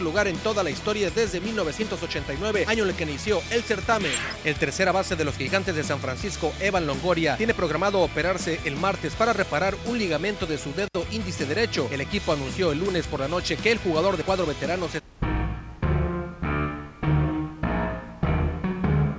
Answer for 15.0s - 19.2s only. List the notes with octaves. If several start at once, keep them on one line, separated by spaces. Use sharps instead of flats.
A#1 G#2 D#3
D2 D3 F3
D2 D3
D2 D3 D#3
A#1 G#2
F1 D#2 D3 D#3
F#3
D2 D3 G#3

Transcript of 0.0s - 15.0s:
lugar en toda la historia desde 1989, año en el que inició el certamen. El tercera base de los gigantes de San Francisco, Evan Longoria, tiene programado operarse el martes para reparar un ligamento de su dedo índice derecho. El equipo anunció el lunes por la noche que el jugador de cuadro veterano se